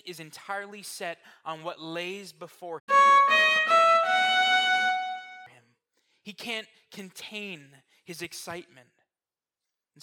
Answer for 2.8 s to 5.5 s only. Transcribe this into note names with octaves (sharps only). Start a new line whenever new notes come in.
C#5
D#5
E5
F#5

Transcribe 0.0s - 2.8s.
is entirely set on what lays before